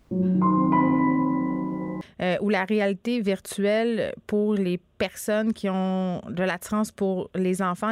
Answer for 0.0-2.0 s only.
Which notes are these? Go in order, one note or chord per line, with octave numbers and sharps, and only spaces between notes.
F#3
D#3
C6
C4
B5
C4